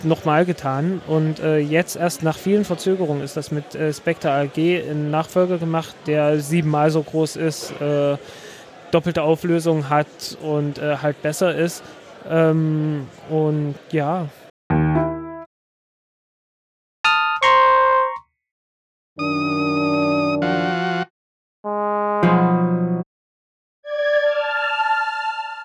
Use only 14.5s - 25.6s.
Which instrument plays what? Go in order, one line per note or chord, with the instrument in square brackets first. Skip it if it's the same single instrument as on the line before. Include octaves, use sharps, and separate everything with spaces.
[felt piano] D#2
E4
[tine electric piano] A5 D#6 F6
[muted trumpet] C5 [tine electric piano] A#5 C6 C#6
[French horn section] F#2 D#3 D4 [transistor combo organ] D#6
[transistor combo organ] F3 F#4
[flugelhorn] G#3
[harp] B2 F#3 D#4 [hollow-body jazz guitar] F3
[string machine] D5 G#6
A5 F6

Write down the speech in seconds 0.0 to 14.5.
nochmal getan. Und äh, jetzt erst nach vielen Verzögerungen ist das mit äh, Spectre AG ein Nachfolger gemacht, der siebenmal so groß ist, äh, doppelte Auflösung hat und äh, halt besser ist. Ähm, und ja,